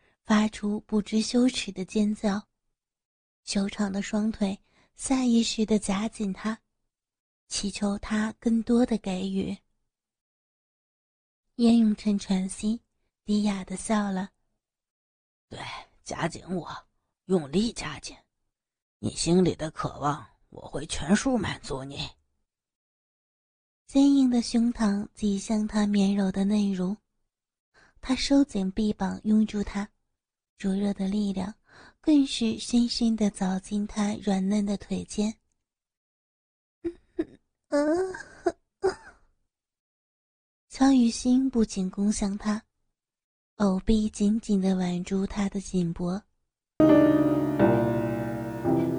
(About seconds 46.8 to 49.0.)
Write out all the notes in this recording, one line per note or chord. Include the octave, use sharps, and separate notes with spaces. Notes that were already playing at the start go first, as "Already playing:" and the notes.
Already playing: D2 C#3 E3 D#4
D4
C2 A#2
F2 C3 E3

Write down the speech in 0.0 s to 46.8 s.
发出不知羞耻的尖叫，修长的双腿下意识的夹紧他，祈求他更多的给予。严永成喘息。低哑的笑了。对，夹紧我，用力夹紧，你心里的渴望，我会全数满足你。坚硬的胸膛挤向他绵柔的内乳，他收紧臂膀拥住他，灼热的力量更是深深的凿进他软嫩的腿间。嗯乔雨欣不仅攻向他。藕臂紧紧地挽住他的颈脖，